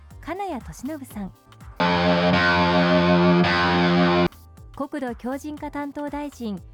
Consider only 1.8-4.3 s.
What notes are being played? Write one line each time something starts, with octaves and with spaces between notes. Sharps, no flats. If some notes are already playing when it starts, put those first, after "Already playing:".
Already playing: F2
F2
F2